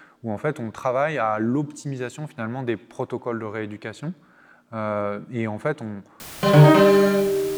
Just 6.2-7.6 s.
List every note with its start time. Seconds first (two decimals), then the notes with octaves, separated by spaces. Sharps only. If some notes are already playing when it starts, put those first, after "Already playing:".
6.43 G3
6.53 D3
6.64 D#4
6.74 G3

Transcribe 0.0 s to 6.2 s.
où en fait on travaille à l'optimisation finalement des protocoles de rééducation. et en fait on